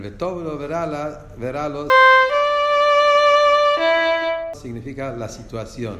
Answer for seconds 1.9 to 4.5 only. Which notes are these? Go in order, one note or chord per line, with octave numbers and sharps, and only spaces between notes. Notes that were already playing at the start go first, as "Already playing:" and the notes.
Already playing: C5
D5
E4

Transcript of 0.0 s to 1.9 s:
Betoblo veralo